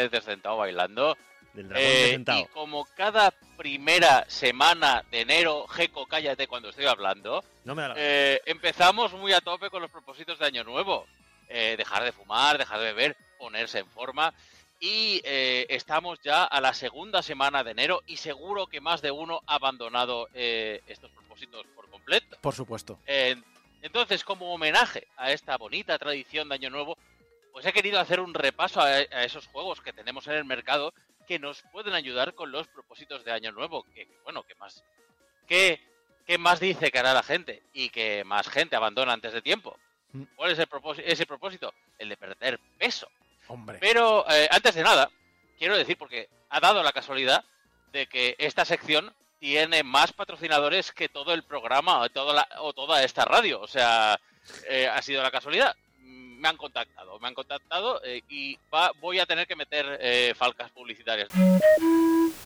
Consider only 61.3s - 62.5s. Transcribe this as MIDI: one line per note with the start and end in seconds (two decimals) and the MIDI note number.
61.34 61.57 54
61.62 61.77 75
61.80 62.25 64